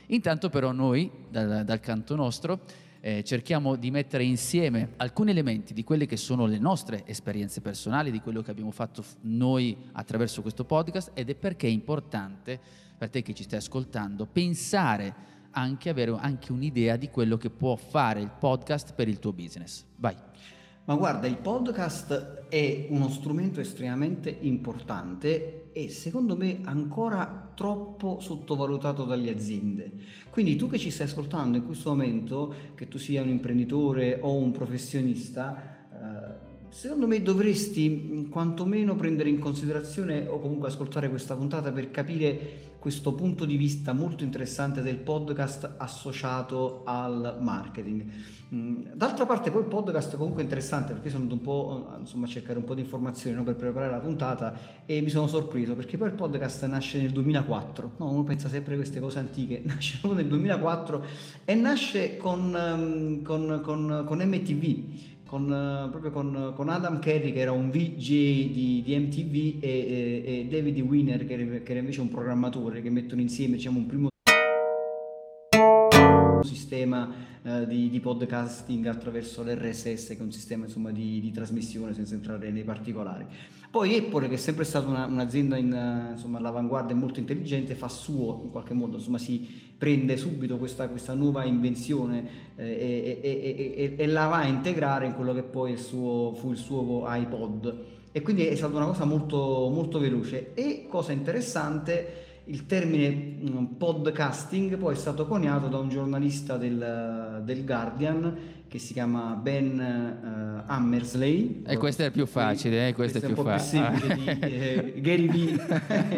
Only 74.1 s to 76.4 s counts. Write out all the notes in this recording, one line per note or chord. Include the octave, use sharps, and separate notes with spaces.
A#4 D#5 F#5 A#5 B5
A3
F#2 D3 A#3 D4 B4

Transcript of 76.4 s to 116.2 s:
sistema eh, di, di, podcasting attraverso l'RSS che è un sistema insomma, di, di, trasmissione senza entrare nei particolari. Poi Apple che è sempre stata una, un'azienda in, insomma, all'avanguardia e molto intelligente fa suo in qualche modo, insomma si prende subito questa, questa nuova invenzione eh, e, e, la va a integrare in quello che poi suo, fu il suo iPod. Pod e quindi è stata una cosa molto, molto veloce. E cosa interessante il termine mm, podcasting poi è stato coniato da un giornalista del, del Guardian che si chiama Ben uh, Hammersley. E questo è più facile eh, questo, questo, è, più facile di eh, Gary Vee